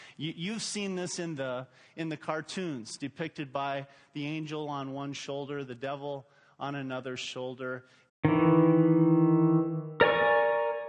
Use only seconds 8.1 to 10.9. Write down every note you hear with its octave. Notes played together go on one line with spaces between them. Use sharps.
D#3 E3
A#4 D5 G#5 C#6